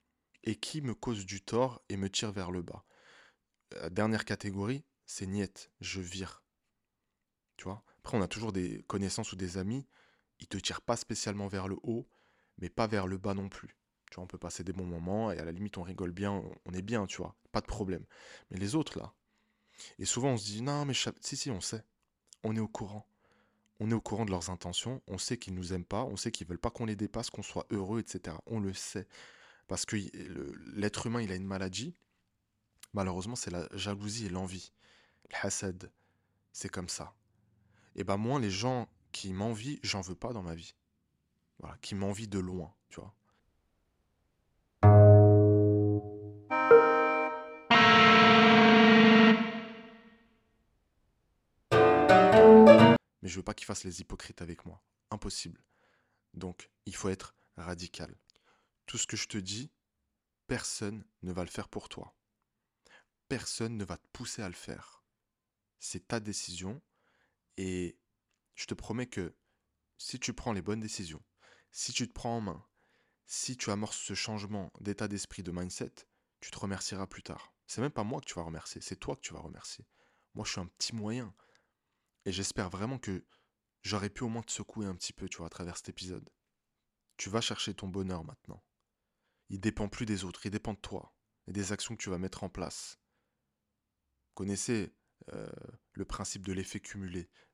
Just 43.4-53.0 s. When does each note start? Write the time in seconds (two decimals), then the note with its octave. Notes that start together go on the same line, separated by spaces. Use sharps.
44.83 G#2
46.51 C4 D#4 G5
46.71 A#4
47.71 A3 A#3
51.72 E2 D3 F3
52.09 F#3 G3 D#4
52.32 E2 A3
52.67 E4 C#5 D5
52.78 C#3 E3 A#3